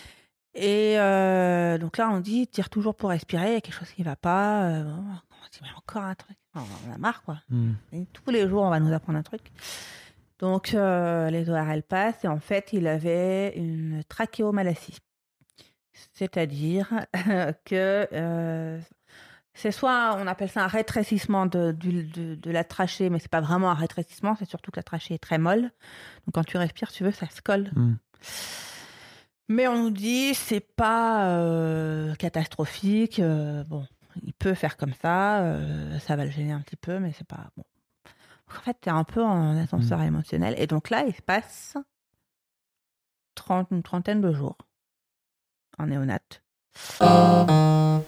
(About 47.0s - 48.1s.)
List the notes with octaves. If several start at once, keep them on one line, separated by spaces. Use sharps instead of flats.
G#2 F3 G3
D#3